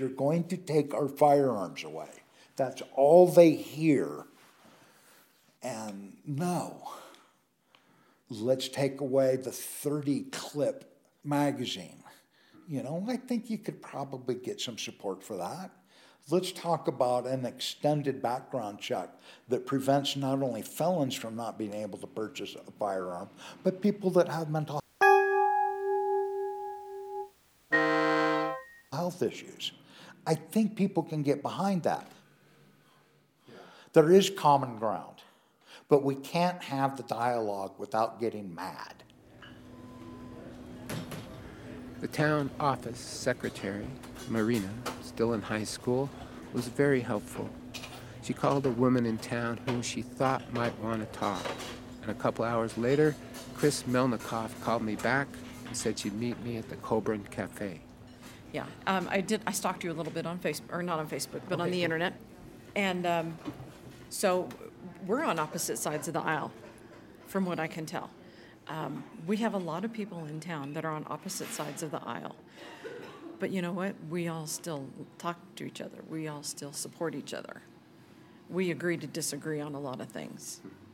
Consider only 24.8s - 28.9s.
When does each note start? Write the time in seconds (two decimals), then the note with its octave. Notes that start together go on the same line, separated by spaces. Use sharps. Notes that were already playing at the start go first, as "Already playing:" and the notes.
25.01 G4 G#5
27.73 D#3 C5 E5 G5 A#6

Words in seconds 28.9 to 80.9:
health issues. I think people can get behind that. There is common ground, but we can't have the dialogue without getting mad. The town office secretary, Marina, still in high school, was very helpful. She called a woman in town whom she thought might want to talk. And a couple hours later, Chris Melnikoff called me back and said she'd meet me at the Collbran Cafe. Yeah, um, I did. I stalked you a little bit on Facebook, or not on Facebook, but okay. on the internet, and um, so we're on opposite sides of the aisle, from what I can tell. Um, we have a lot of people in town that are on opposite sides of the aisle. But you know what? We all still talk to each other. We all still support each other we agree to disagree on a lot of things.